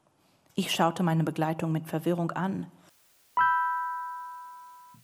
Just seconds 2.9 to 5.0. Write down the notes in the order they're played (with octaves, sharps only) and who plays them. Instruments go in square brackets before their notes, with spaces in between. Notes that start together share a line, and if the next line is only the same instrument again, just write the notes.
[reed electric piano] B5 E6 G6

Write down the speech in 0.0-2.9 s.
Ich schaute meine Begleitung mit Verwirrung an.